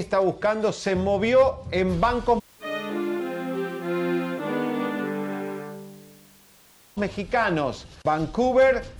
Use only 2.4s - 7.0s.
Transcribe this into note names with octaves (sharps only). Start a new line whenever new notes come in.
D3 G#3 D4 D#5
F4
F3 C4
G4
F3 C4 F4
D#3 G#3 B3 D4
D4
D3 G3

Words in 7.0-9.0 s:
mexicanos, Vancouver